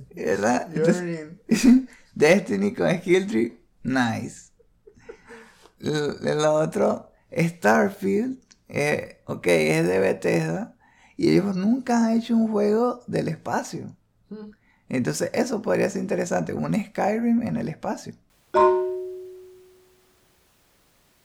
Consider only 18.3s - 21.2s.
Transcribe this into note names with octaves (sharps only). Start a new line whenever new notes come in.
F#4 D#5 A#5 C6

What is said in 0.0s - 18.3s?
¿Verdad? Destiny con Skill Tree, nice. Lo otro, Starfield, eh, ok, es de Bethesda. Y ellos nunca han hecho un juego del espacio. Hmm. Entonces eso podría ser interesante, un Skyrim en el espacio.